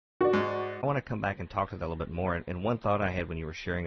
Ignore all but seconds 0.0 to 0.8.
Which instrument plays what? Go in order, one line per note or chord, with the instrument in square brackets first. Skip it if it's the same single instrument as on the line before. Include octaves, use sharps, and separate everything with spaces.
[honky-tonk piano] F#4 D5
[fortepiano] G#2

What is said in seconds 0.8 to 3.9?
want to come back and talk to that a little bit more. And, and one thought I had when you were sharing